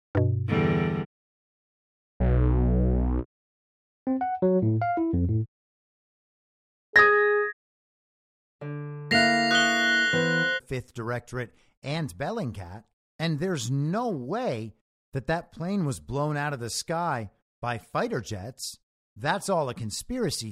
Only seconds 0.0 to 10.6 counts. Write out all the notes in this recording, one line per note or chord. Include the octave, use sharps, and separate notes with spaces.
G2 B2
E2 D3 G3
B1
C4
F#5
F#3
A2
F5
E4
F2
A2
G#4 D#6 G#6 A#6
D3
A#3 E4 A4 F5 F#6 A#6 C7 F7
B4 C#6 D#6 F#6 G7
E3 B3 C5